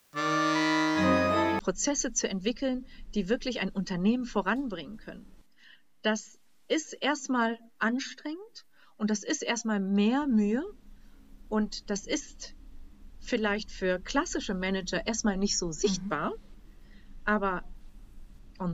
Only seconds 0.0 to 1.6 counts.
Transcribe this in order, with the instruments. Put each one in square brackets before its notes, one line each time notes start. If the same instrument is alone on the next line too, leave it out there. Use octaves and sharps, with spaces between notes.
[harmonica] D#3 [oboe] D5
[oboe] B5
[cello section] F#2 F#3 C4 [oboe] G#4 [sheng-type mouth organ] D#5 D#6
[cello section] G3 E4 A4 [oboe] G#4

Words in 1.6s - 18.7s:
Prozesse zu entwickeln, die wirklich ein Unternehmen voranbringen können. Das ist erstmal anstrengend und das ist erstmal mehr Mühe und das ist vielleicht für klassische Manager erstmal nicht so sichtbar, mhm. aber on